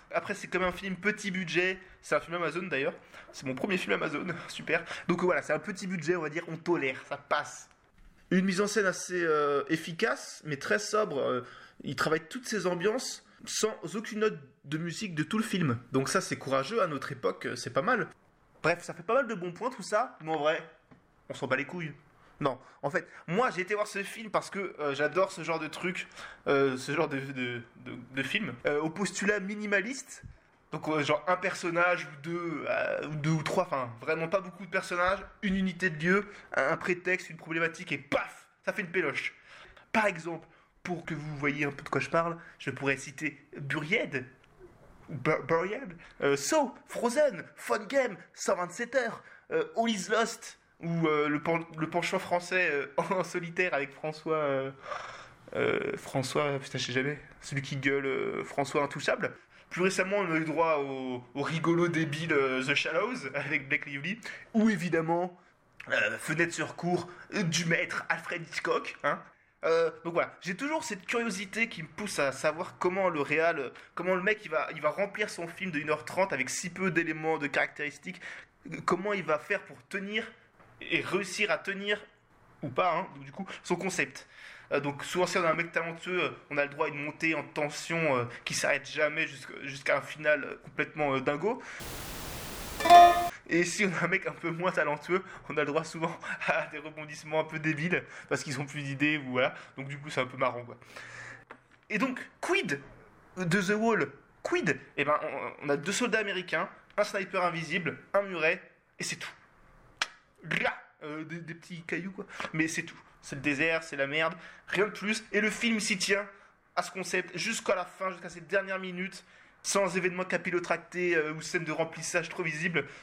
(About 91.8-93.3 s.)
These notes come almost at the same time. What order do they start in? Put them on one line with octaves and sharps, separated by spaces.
D5 E4 F4 D#5